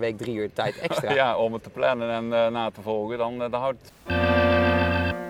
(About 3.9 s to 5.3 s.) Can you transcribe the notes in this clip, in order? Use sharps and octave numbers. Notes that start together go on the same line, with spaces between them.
F2 F3 A#3 B3 D5 A5 G6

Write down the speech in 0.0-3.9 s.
week drie uur tijd extra. Ja, om het te plannen en eh, na te volgen, dan, eh, dan houdt het